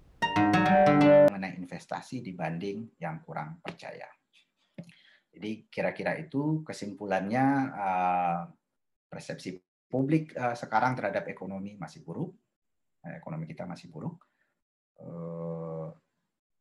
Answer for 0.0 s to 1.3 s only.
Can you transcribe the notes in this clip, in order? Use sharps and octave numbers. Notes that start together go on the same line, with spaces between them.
A#5
G#2
F#3
G3
D3
D4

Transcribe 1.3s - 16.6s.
mengenai investasi dibanding yang kurang percaya. Jadi kira-kira itu kesimpulannya uh, persepsi publik uh, sekarang terhadap ekonomi masih buruk, ekonomi kita masih buruk Eh,